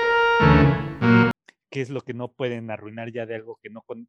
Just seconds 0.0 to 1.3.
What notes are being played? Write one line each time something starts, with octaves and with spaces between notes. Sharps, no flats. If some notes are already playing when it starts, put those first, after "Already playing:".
Already playing: A#4
D2 C#3 E3 A3
A#2 F#3 A#3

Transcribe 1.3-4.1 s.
qué es lo que no pueden arruinar ya de algo que no,